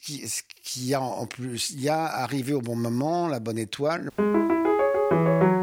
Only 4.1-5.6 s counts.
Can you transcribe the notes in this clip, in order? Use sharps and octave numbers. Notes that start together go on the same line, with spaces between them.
G#3
E4
E4
G#4
C#5
G#4
E3
C#5
F#3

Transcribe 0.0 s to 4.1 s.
qui, ce qu'il y a en plus. Il y a arrivé au bon moment, la bonne étoile.